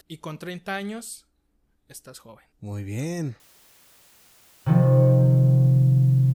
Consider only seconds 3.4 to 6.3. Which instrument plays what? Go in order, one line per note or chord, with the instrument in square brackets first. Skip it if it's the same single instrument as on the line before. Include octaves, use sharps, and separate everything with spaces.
[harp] C3 D#3 F3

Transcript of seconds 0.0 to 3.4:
Y con 30 años, estás joven. Muy bien.